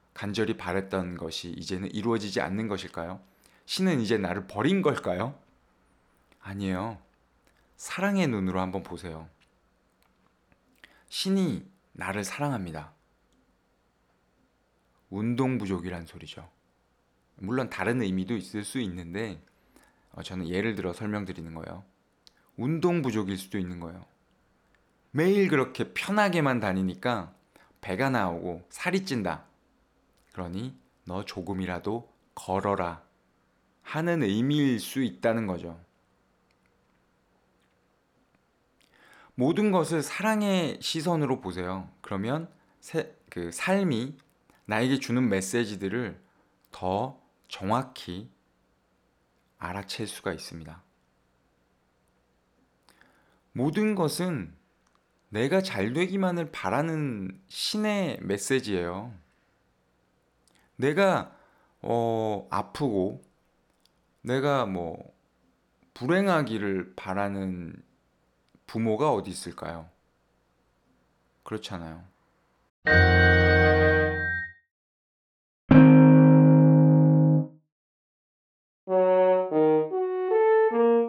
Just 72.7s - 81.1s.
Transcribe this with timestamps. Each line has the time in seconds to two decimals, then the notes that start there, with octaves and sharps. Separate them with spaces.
72.87 F2 D#3 F#5 G6 A#6
75.71 D#3 C4
78.89 F#3
79.51 D#3
79.92 F#4
80.31 A4
80.71 A#3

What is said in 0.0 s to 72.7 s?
간절히 바랬던 것이 이제는 이루어지지 않는 것일까요? 신은 이제 나를 버린 걸까요? 아니에요. 사랑의 눈으로 한번 보세요. 신이 나를 사랑합니다. 운동 부족이란 소리죠. 물론 다른 의미도 있을 수 있는데 어, 저는 예를 들어 설명드리는 거예요. 운동 부족일 수도 있는 거예요. 매일 그렇게 편하게만 다니니까 배가 나오고 살이 찐다. 그러니 너 조금이라도 걸어라 하는 의미일 수 있다는 거죠. 모든 것을 사랑의 시선으로 보세요. 그러면 세, 그 삶이 나에게 주는 메시지들을 더 정확히 알아챌 수가 있습니다. 모든 것은 내가 잘 되기만을 바라는 신의 메시지예요. 내가 어, 아프고 내가 뭐 불행하기를 바라는 부모가 어디 있을까요? 그렇잖아요.